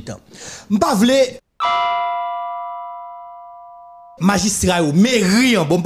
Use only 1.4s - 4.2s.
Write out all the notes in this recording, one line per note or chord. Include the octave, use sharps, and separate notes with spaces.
F5 B5 D6 E6